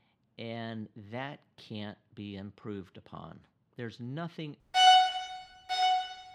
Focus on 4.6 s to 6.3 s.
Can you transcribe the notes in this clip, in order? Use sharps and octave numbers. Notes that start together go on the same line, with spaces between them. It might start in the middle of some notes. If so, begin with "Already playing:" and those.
F#5
F#5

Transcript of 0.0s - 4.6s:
and that can't be improved upon. There's nothing